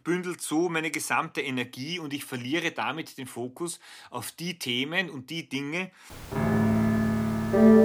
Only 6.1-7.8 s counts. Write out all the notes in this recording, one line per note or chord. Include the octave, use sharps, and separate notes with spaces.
D1 A1
G3 A3